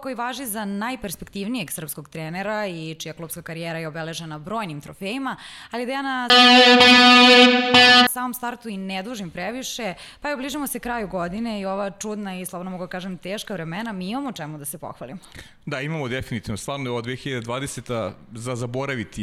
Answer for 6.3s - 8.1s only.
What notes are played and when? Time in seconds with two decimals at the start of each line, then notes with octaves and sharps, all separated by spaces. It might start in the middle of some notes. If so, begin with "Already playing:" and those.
Already playing: B3
6.80 B3
7.74 B3